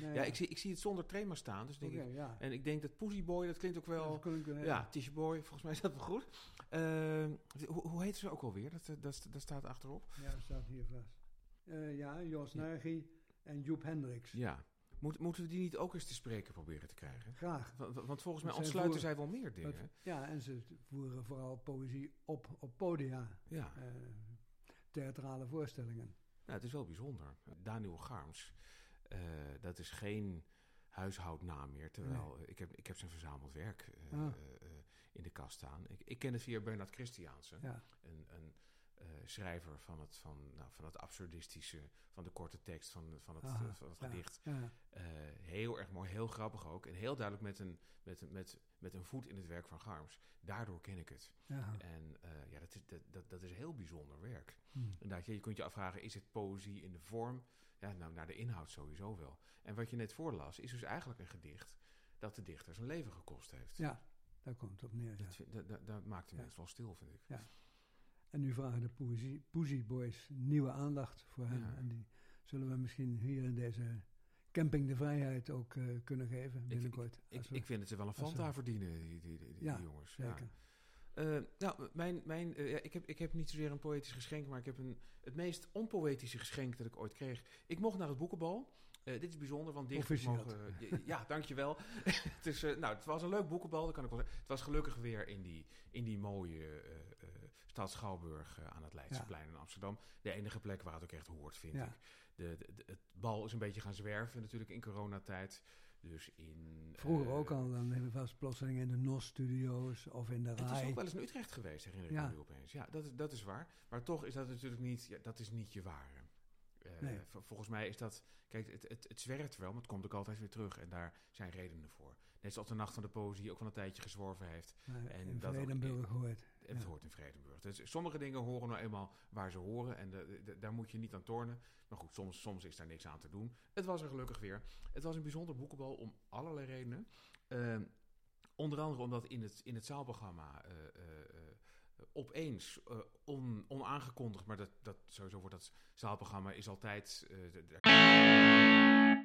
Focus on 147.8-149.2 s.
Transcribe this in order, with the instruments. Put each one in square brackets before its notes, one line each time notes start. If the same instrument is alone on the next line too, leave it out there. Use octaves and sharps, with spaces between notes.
[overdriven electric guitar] A3 C#4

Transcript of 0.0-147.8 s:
Boys, nee, ja, ja. Ik, zie, ik zie het zonder trema staan, dus denk ik... ja. En ik denk dat Poezieboy, dat klinkt ook wel... Eh, Ja, Tisha Boy, volgens mij is dat wel goed. Uh, hoe, hoe heet ze ook alweer? Dat, dat, dat staat achterop. Ja, dat staat hier vast. Uh, ja, Jos. Nagy en Joep Hendricks. Ja. Moet, moeten we die niet ook eens te spreken proberen te krijgen? Graag. Want, want volgens mij Zij ontsluiten voeren- zij wel meer dingen. Wat- ja, en ze voeren vooral poëzie op, op podia. Ja, eh, theatrale voorstellingen. nou, het is wel bijzonder. Daniel Garms, eh, dat is geen huishoudnaam meer. Terwijl ik, heb, ik heb zijn verzameld werk eh, Ah. eh, in de kast staan. Ik, ik ken het via Bernard Christiaansen. Ja. Een, een eh, schrijver van het, van, nou, van het absurdistische, van de korte tekst, van, van het, Aha, eh, van het ja, gedicht. Ja, Eh, heel erg mooi, heel grappig ook. En heel duidelijk met een, met, met, met een voet in het werk van Garms. Daardoor ken ik het. ja. En ja, dat is, dat, dat, dat is heel bijzonder werk. Hm. Inderdaad, je, je kunt je afvragen, is het poëzie in de vorm? Ja, nou, naar de inhoud sowieso wel. En wat je net voorlas, is dus eigenlijk een gedicht dat de dichter zijn leven gekost heeft. ja, daar komt het op neer. Ja. Dat, dat, dat, dat maakt de Ja. mens wel stil, vind ik. En nu vragen de Poesie, Poesie Boys nieuwe aandacht voor hem. Ja. En die zullen we misschien hier in deze Camping de Vrijheid ook eh, kunnen geven binnenkort. Ik, we- ik vind dat ze wel een Fanta verdienen, die, die, die, die Ja, jongens. Zeker. Eh, nou, mijn, mijn, eh, ja, ik, heb, ik heb niet zozeer een poëtisch geschenk, maar ik heb een, het meest onpoëtische geschenk dat ik ooit kreeg. Ik mocht naar het boekenbal. Eh, dit is bijzonder, want dichters mogen... ja, dankjewel. het, is, eh, nou, het was een leuk boekenbal, dat kan ik wel zeggen. Het was gelukkig weer in die, in die mooie eh, stad Schouwburg aan het Leidseplein in Amsterdam. De enige plek waar het ook echt hoort, vind Ja. ik. De, het bal is een beetje gaan zwerven natuurlijk in coronatijd. Dus in... Vroeger ook al, dan hebben we vast plotseling in de NOS-studio's of in de het is RAI. ook wel eens in Utrecht geweest, herinner ik Ja. me nu opeens. Ja, dat is, dat is waar. Maar toch is dat natuurlijk niet, ja, dat is niet je ware. Eh, Nee. Volgens mij is dat... Kijk, het, het, het zwerft wel, maar het komt ook altijd weer terug. En daar zijn redenen voor. Net zoals de Nacht van de Poëzie ook wel een tijdje gezworven heeft. Maar en in dat Vredenburg hoort. En het Ja. hoort in Vredenburg. Dus sommige dingen horen nou eenmaal waar ze horen. En de- de- daar moet je niet aan tornen. Maar goed, soms, soms is daar niks aan te doen. Het was er gelukkig weer. Het was een bijzonder boekenbal om allerlei redenen. Ehm, onder andere omdat in het, in het zaalprogramma eh, eh, opeens, eh, on, onaangekondigd, maar dat, dat, sowieso wordt dat zaalprogramma is altijd, eh, daar